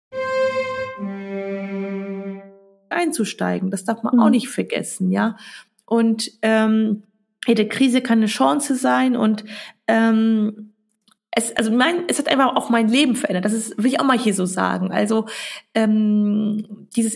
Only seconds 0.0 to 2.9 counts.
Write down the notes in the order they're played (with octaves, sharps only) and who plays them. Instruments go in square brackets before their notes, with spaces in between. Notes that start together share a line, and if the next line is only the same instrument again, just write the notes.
[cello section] C5
G3